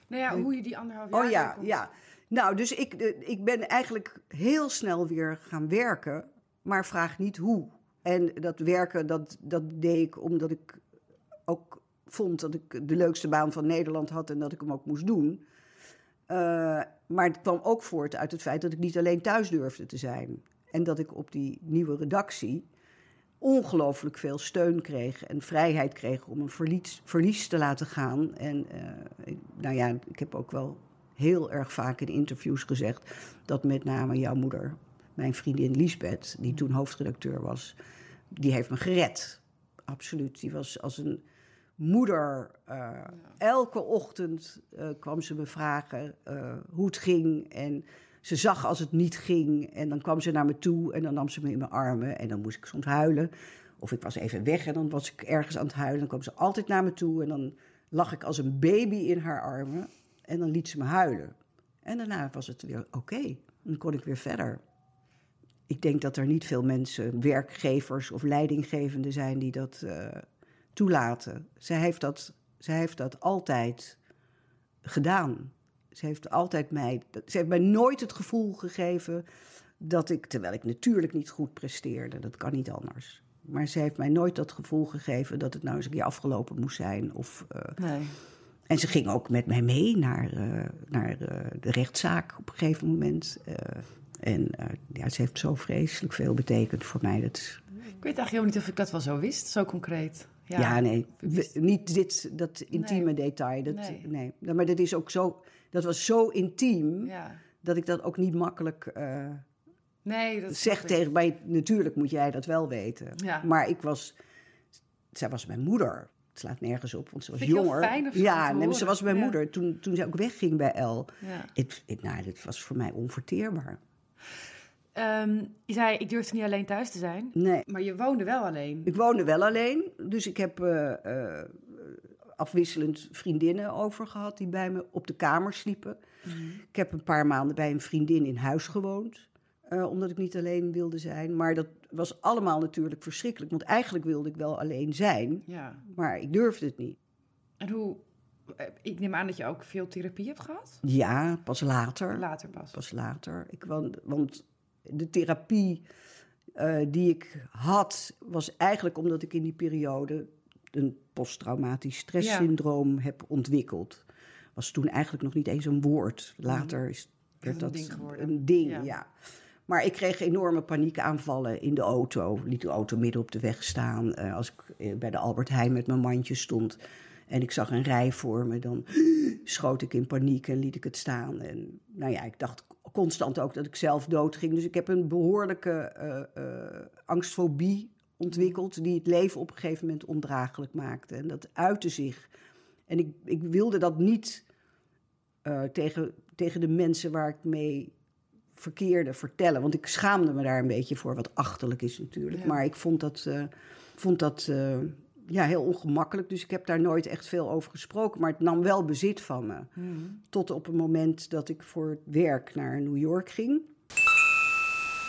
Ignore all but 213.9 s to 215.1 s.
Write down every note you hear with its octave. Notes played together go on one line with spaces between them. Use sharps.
E7
E6
D#7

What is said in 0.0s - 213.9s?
Nou ja, hoe je die anderhalf jaar... Oh ja, ja. Nou, dus ik, ik ben eigenlijk heel snel weer gaan werken. Maar vraag niet hoe. En dat werken, dat, dat deed ik omdat ik ook vond dat ik de leukste baan van Nederland had en dat ik hem ook moest doen. Uh, maar het kwam ook voort uit het feit dat ik niet alleen thuis durfde te zijn. En dat ik op die nieuwe redactie ongelooflijk veel steun kreeg en vrijheid kreeg om een verlies, verlies te laten gaan. En uh, ik, nou ja, ik heb ook wel heel erg vaak in interviews gezegd dat met name jouw moeder, mijn vriendin Liesbeth, die toen hoofdredacteur was, die heeft me gered. Absoluut. Die was als een moeder. Uh, Elke ochtend uh, kwam ze me vragen hoe het ging. En ze zag als het niet ging. En dan kwam ze naar me toe en dan nam ze me in mijn armen. En dan moest ik soms huilen. Of ik was even weg en dan was ik ergens aan het huilen. Dan kwam ze altijd naar me toe en dan lag ik als een baby in haar armen. En dan liet ze me huilen. En daarna was het weer oké. Dan kon ik weer verder. Ik denk dat er niet veel mensen, werkgevers of leidinggevenden zijn die dat toelaten. Zij heeft dat, zij heeft dat altijd gedaan. Ze heeft altijd mij, ze heeft mij nooit het gevoel gegeven dat ik, terwijl ik natuurlijk niet goed presteerde, dat kan niet anders. Maar ze heeft mij nooit dat gevoel gegeven dat het nou eens een keer afgelopen moest zijn. Of, uh, nee. En ze ging ook met mij mee naar, uh, naar uh, de rechtszaak op een gegeven moment. en ja, ze heeft zo vreselijk veel betekend voor mij. Dat... Ik weet eigenlijk helemaal niet of ik dat wel zo wist, zo concreet. Ja, nee. niet dit, dat intieme detail. Dat, nee. nee. Maar dat is ook zo. Dat was zo intiem. Ja. Dat ik dat ook niet makkelijk. Uh, nee, dat zeg tegen mij. Natuurlijk moet jij dat wel weten. Ja. Maar ik was. Zij was mijn moeder. Het slaat nergens op, want ze was Vind jonger. Fijn ja, nee, ze was mijn moeder toen, toen ze ook wegging bij El. Ja. Het, het, nou, dat was voor mij onverteerbaar. Um, je zei, ik durfde niet alleen thuis te zijn. Nee. Maar je woonde wel alleen. Ik woonde wel alleen. Dus ik heb uh, uh, afwisselend vriendinnen over gehad die bij me op de kamer sliepen. Mhm. Ik heb een paar maanden bij een vriendin in huis gewoond. Uh, omdat ik niet alleen wilde zijn. Maar dat was allemaal natuurlijk verschrikkelijk. Want eigenlijk wilde ik wel alleen zijn. Ja. Maar ik durfde het niet. En hoe, ik neem aan dat je ook veel therapie hebt gehad? Ja, pas later. Later pas. Pas later. Ik, want, want de therapie uh, die ik had, was eigenlijk omdat ik in die periode een posttraumatisch stresssyndroom ja. heb ontwikkeld. Was toen eigenlijk nog niet eens een woord. Later is, werd dat, een ding. Een ding ja. ja. Maar ik kreeg enorme paniekaanvallen in de auto. Liet de auto midden op de weg staan. Uh, als ik eh, bij de Albert Heijn met mijn mandje stond en ik zag een rij voor me, dan schoot ik in paniek en liet ik het staan. En nou ja, ik dacht constant ook dat ik zelf dood ging. Dus ik heb een behoorlijke uh, uh, angstfobie ontwikkeld, die het leven op een gegeven moment ondraaglijk maakte. En dat uitte zich. En ik, ik wilde dat niet uh, tegen, tegen de mensen waar ik mee verkeerde vertellen. Want ik schaamde me daar een beetje voor, wat achterlijk is natuurlijk. Ja. Maar ik vond dat, vond dat ja, heel ongemakkelijk. Dus ik heb daar nooit echt veel over gesproken. Maar het nam wel bezit van me. Hmm. Tot op het moment dat ik voor werk naar New York ging.